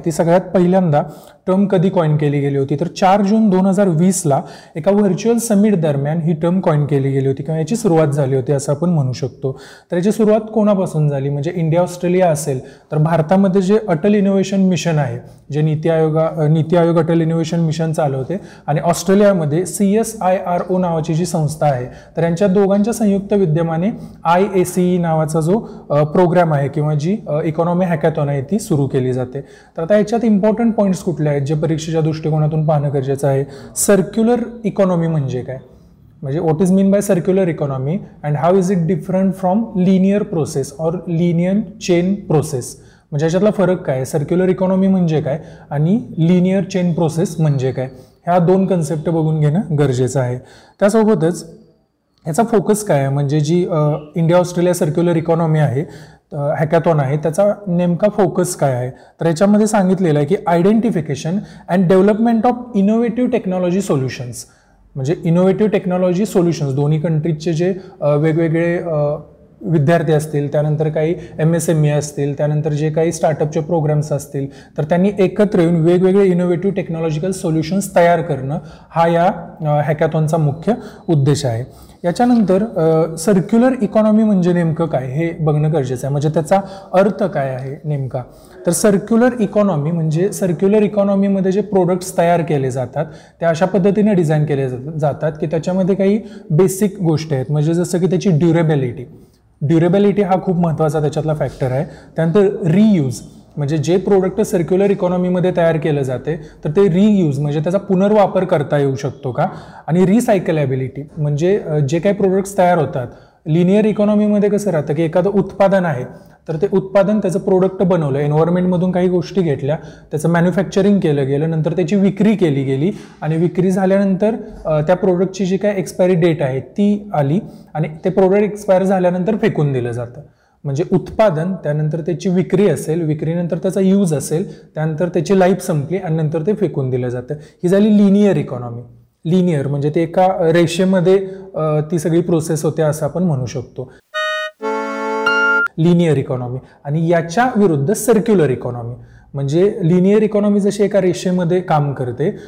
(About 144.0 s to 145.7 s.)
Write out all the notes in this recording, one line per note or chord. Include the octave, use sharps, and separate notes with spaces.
D#5 D#6 F#6
A3 C#4 A4
F6